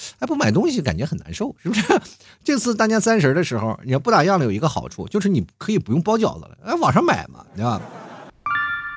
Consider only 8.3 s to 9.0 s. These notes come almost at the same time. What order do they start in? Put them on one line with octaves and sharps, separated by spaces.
D6 F6 A6